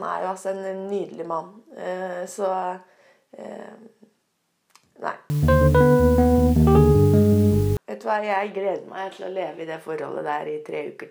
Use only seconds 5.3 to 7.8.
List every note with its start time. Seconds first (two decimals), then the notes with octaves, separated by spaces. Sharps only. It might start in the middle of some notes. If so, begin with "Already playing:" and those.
Already playing: D3
5.43 D#2
5.48 C5
5.61 D3
5.75 B4
5.81 B3
6.00 D#2
6.18 B3
6.38 D#2
6.56 D#2
6.67 G4
6.75 D3 G#4
6.95 G2
7.14 G#3
7.32 G2
7.52 G1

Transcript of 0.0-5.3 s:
er jo altså en nydelig mann. så Nei.